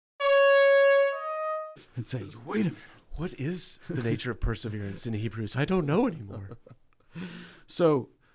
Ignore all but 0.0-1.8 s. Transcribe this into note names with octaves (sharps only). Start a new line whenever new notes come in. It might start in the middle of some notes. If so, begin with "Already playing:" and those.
C#5
D#5